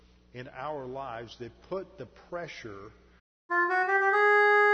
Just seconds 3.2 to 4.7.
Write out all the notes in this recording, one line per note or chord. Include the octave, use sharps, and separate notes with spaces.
F4
F#4
G4
G4
G#4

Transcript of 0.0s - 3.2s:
in our lives that put the pressure